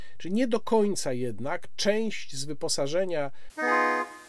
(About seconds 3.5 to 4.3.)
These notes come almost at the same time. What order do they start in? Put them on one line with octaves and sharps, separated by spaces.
D#4 B3 G#4 F4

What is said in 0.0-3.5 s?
czyli nie do końca jednak. Część z wyposażenia